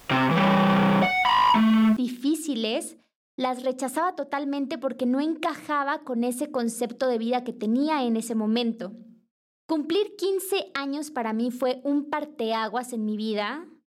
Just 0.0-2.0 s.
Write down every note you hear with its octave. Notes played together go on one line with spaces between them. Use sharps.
C3 C4
E3 G3
F#5
A#5 B5
A3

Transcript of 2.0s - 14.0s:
difíciles, las rechazaba totalmente porque no encajaba con ese concepto de vida que tenía en ese momento. Cumplir 15 años para mí fue un parteaguas en mi vida,